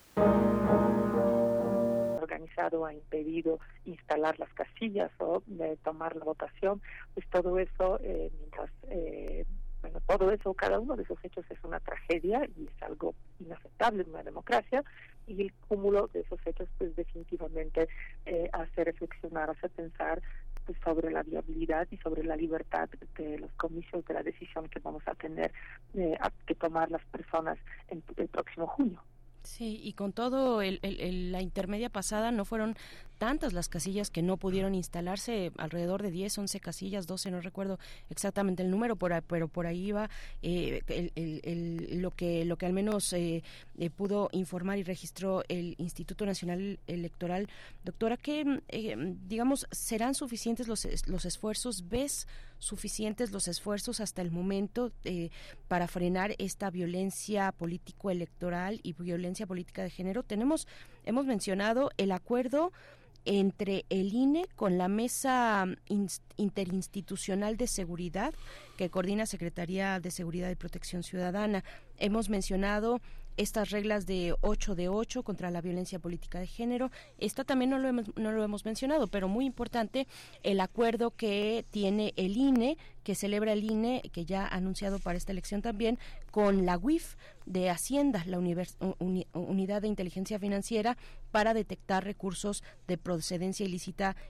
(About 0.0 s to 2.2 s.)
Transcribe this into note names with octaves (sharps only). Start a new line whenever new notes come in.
C2 A#2 G#3 D#4
C2 A#2 G#3 D#4
A#2 G3 A#3
A#2 G3 A#3